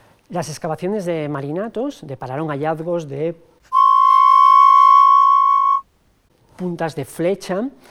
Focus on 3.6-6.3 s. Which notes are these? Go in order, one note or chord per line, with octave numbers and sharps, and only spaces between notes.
C6 C#6